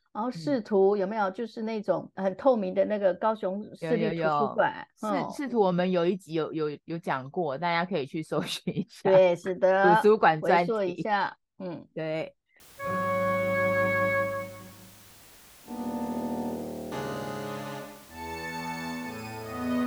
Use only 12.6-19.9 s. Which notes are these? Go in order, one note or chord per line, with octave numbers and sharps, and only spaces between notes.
G#1 F#3 C#5
D#1 A#3 B3 D4
G#2 C#3 G#3 D4 G#4
E2 A5 C#7
A2 D#7
E2 B3 D#5